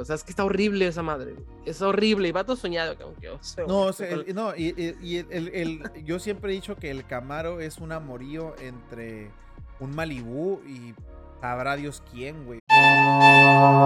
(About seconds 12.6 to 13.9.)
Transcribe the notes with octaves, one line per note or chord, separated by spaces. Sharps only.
C#3 A5
C#3
A5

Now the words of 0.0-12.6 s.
O sea, es que está horrible esa madre, güey. Es horrible. Y vato soñado, aunque No, no, y, y el, el, yo siempre he dicho que el Camaro es un amorío entre un Malibú y sabrá Dios quién, güey.